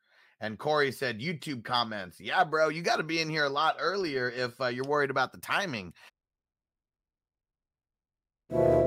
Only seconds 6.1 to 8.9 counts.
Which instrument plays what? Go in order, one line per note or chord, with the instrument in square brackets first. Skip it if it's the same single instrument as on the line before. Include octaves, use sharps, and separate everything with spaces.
[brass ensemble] D#2 B2 F3 [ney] E5